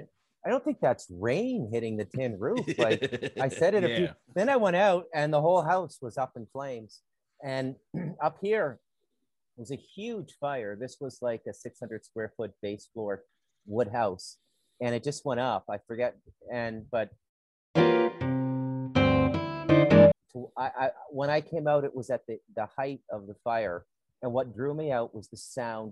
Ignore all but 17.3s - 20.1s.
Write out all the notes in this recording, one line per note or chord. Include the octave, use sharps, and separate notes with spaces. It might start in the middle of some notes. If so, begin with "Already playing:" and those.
A#3 F4 G4 B4 C#5 F5
C3
D2 G2 C4 C5 G5
E4
D3 D#4 E4 C5
G2 E3 G#3 A#3 D4